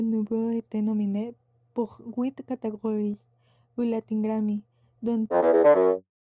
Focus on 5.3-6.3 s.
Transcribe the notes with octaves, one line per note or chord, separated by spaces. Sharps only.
F2
E2
E2
D3
F#2